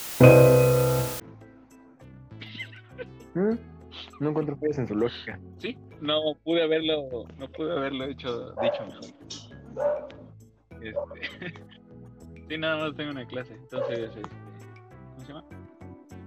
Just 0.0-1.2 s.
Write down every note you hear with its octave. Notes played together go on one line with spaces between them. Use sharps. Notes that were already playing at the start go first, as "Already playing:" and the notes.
C2 B4 C5 D5 D#5 D#7